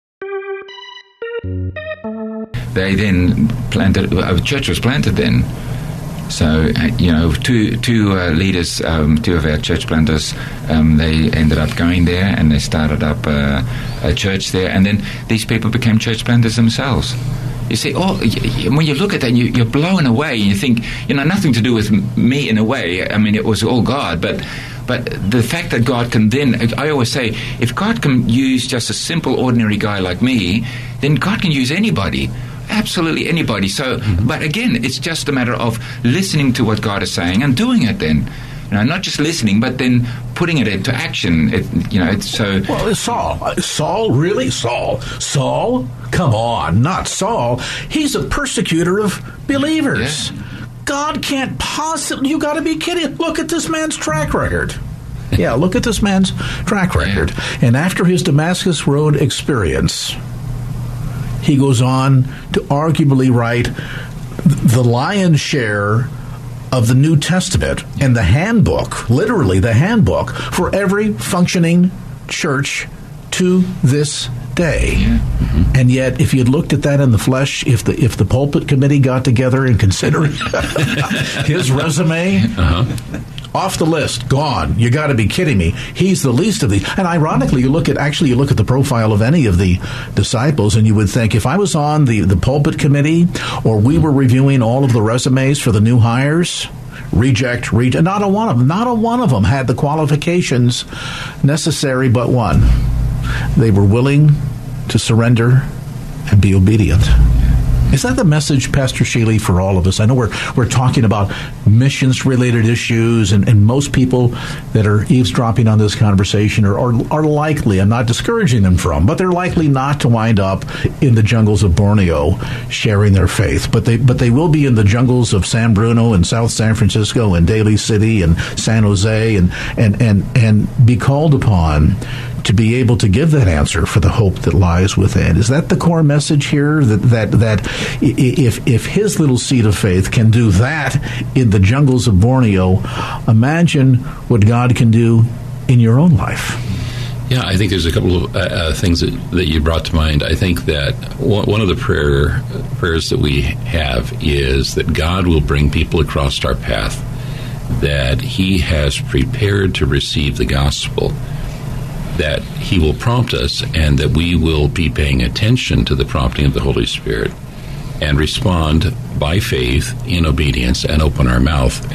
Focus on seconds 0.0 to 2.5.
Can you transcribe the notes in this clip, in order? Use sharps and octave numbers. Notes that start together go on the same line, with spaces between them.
G4
B5
A#4
F#2
D#5
A3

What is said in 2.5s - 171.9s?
they then planted a church was planted then. So uh, you know, two two uh, leaders, um, two of our church planters, um, they ended up going there and they started up uh, a church there, and then these people became church planters themselves. You see, oh, when you look at that, you, are blown away, and you think, you know, nothing to do with me in a way. I mean, it was all God, but but the fact that God can then, I always say, if God can use just a simple, ordinary guy like me, then God can use anybody absolutely anybody. So, mm-hmm. but again, it's just a matter of listening to what God is saying and doing it. Then, you know, not just listening, but then putting it into action. It, you know, it's so. Well, it's Saul. Saul, really, Saul, Saul. Come on, not Saul. He's a persecutor of believers. Yeah. God can't possibly. You got to be kidding! Look at this man's track record. Yeah, look at this man's track record. And after his Damascus Road experience, he goes on to arguably write the lion's share of the New Testament and the handbook, literally the handbook for every functioning church to this day. Mm-hmm. And yet, if you'd looked at that in the flesh, if the if the pulpit committee got together and considered his resume, uh-huh. off the list, gone. You got to be kidding me. He's the least of these. And ironically, you look at actually you look at the profile of any of the disciples, and you would think if I was on the the pulpit committee or we were reviewing all of the resumes for the new hires, reject, reject. Not a one of them. Not a one of them had the qualifications necessary, but one. They were willing to surrender and be obedient. Is that the message, Pastor Sheley, for all of us? I know we're we're talking about missions related issues, and, and most people that are eavesdropping on this conversation are, are, are likely, I'm not discouraging them from, but they're likely not to wind up in the jungles of Borneo sharing their faith. But they but they will be in the jungles of San Bruno and South San Francisco and Daly City and San Jose and and and, and be called upon to be able to give that answer for the hope that lies within. Is that the core message here? That that that if if his little seed of faith can do that in the jungles of Borneo, imagine what God can do in your own life. Yeah, I think there's a couple of uh, uh, things that, that you brought to mind. I think that one of the prayer prayers that we have is that God will bring people across our path that He has prepared to receive the gospel that He will prompt us and that we will be paying attention to the prompting of the Holy Spirit and respond by faith in obedience and open our mouth.